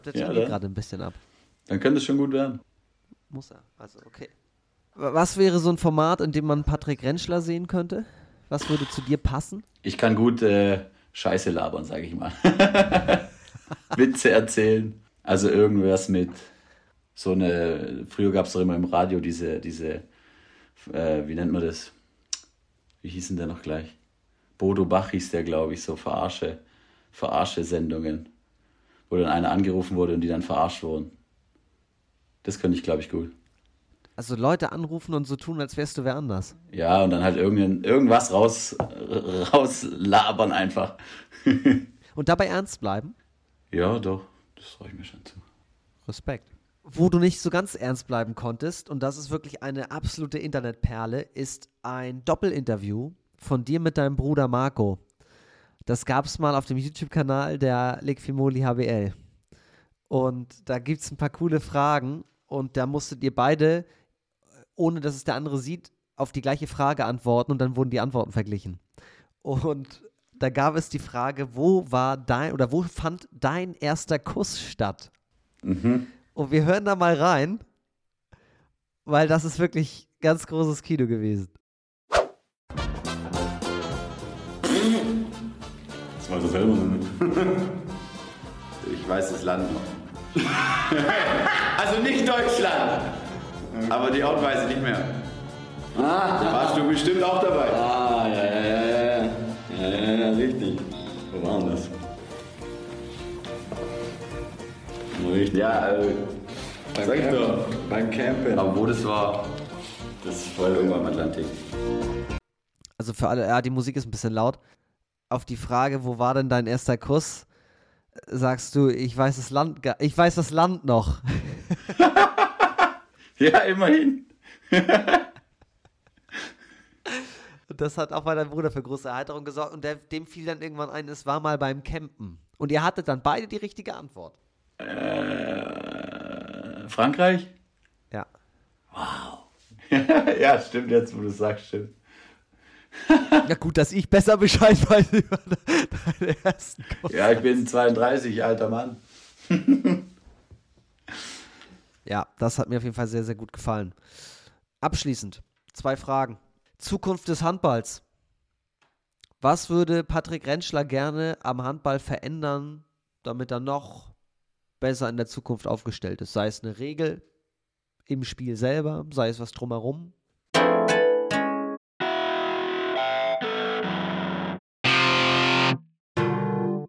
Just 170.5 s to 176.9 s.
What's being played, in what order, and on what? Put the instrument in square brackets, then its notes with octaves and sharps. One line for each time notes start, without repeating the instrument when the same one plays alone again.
[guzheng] F3 A3 C4 D4 E4 G#4
B4 F#5 G#5 A5
G#3 C#4
[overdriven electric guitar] E4 F#4
E5 G5
B3 A4
F#2 E3
[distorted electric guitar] C3 F3
[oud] B2 D#3 [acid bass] D3 [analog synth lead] G3 [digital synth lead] F4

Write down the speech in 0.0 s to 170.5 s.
der Ja, trainiert oder? gerade ein bisschen ab. Dann könnte es schon gut werden. Muss er. Also, okay. Was wäre so ein Format, in dem man Patrick Rentschler sehen könnte? Was würde zu dir passen? Ich kann gut äh, Scheiße labern, sage ich mal. Witze erzählen. Also irgendwas mit so eine. Früher gab es doch immer im Radio diese, diese, äh, wie nennt man das? Wie hießen der noch gleich? Bodo Bach hieß der, glaube ich, so Verarsche, Verarsche-Sendungen. Wo dann einer angerufen wurde und die dann verarscht wurden. Das könnte ich, glaube ich, gut. Also Leute anrufen und so tun, als wärst du wer anders. Ja, und dann halt irgendein, irgendwas raus, rauslabern einfach. Und dabei ernst bleiben. ja, doch, das traue ich mir schon zu. Respekt. Wo du nicht so ganz ernst bleiben konntest, und das ist wirklich eine absolute Internetperle, ist ein Doppelinterview von dir mit deinem Bruder Marco. Das gab es mal auf dem YouTube-Kanal der Legfimoli HBL. Und da gibt es ein paar coole Fragen und da musstet ihr beide, ohne dass es der andere sieht, auf die gleiche Frage antworten und dann wurden die Antworten verglichen. Und Da gab es die Frage, wo war dein oder wo fand dein erster Kuss statt? Mhm. Und wir hören da mal rein, weil das ist wirklich ganz großes Kino gewesen. Das weiß er selber nicht. Ich weiß das Land noch. also nicht Deutschland. Aber die Ort weiß ich nicht mehr. Ah, Da warst du bestimmt auch dabei. ah, ja, ja, ja, ja, ja. Ja, ja, ja, richtig. Wo war denn das? Richtig. Ja, also, sag ich doch. Beim Campen. Aber wo das war, Das war irgendwann im Atlantik. Also für alle, ja, die Musik ist ein bisschen laut. Auf die Frage, wo war denn dein erster Kuss, sagst du, ich weiß das Land, ich weiß das Land noch. Ja, immerhin. Und das hat auch bei deinem Bruder für große Erheiterung gesorgt und der, dem fiel dann irgendwann ein, es war mal beim Campen. Und ihr hattet dann beide die richtige Antwort. Äh, Frankreich? Ja. ja, stimmt jetzt, wo du es sagst, stimmt. Ja, gut, dass ich besser Bescheid weiß über deinen ersten Kuss. Ja, ich bin 32, alter Mann. Ja, das hat mir auf jeden Fall sehr, sehr gut gefallen. Abschließend, zwei Fragen. Zukunft des Handballs. Was würde Patrick Rentschler gerne am Handball verändern, damit er noch besser in der Zukunft aufgestellt ist? Sei es eine Regel im Spiel selber, sei es was drumherum.